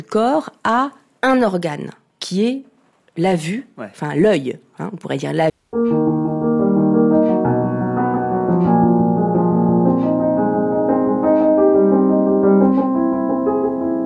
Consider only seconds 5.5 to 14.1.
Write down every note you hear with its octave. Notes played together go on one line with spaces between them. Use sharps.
A#3
D#3
D#3
D#3
A#3
G3
D#3
A#3
D#4
F#3
B2
F#3
F#3
B3
B3
F#3
F3
A#2
A#2
A#2
G#3
F3
A#2
A#2
C4
D#4
D#4
G#3
G#3
D#4
C4
G#3
D#4
D#4
G4
G3
C4
D#4
G4
G3
C4
C4
E4
E4
C4
G#4
G#4
E4